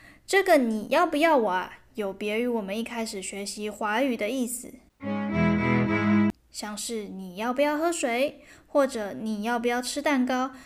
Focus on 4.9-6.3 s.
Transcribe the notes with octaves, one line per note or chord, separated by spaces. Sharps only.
G#2 G#3 C#4
E2 B2 G#3 E4
B2 G#3 E4
G#2 G#3 E4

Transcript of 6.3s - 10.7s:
像是“你要不要喝水”或者“你要不要吃蛋糕”